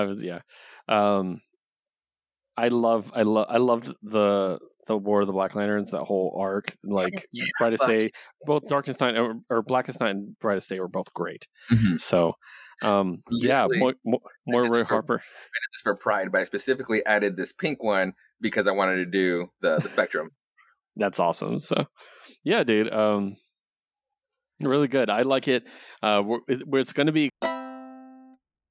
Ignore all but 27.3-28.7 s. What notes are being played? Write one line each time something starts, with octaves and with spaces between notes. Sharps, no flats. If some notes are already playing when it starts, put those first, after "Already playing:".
C4 E5 B5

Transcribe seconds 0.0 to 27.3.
was yeah. Um I love I love I loved the the War of the Black Lanterns, that whole arc. Like Yeah, Brightest fuck. Day, both Darkest Night or, or Blackest Night and Brightest Day were both great. Mhm. So um yeah, Literally, more, more, more did Roy this for- Harper. It's for Pride, but I specifically added this pink one because I wanted to do the the spectrum. That's awesome. So yeah, dude. Um really good. I like it. Uh we're, it- it's going to be